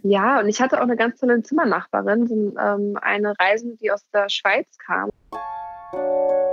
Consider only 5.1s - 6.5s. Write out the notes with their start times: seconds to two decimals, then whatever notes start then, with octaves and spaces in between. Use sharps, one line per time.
5.32 F5 G#5 A5 C#6
5.93 F#3 D4
6.29 C#5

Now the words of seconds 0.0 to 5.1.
Ja, und ich hatte auch eine ganz tolle Zimmernachbarin, so, ähm, eine Reisende, die aus der Schweiz kam.